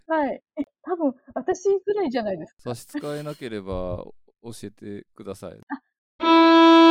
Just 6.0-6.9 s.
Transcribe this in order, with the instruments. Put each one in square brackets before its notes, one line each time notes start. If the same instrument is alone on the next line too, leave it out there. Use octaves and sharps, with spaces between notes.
[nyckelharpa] E4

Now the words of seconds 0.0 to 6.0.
はい。え多分、私ぐらいじゃないですか。差し支えなければ教えてください。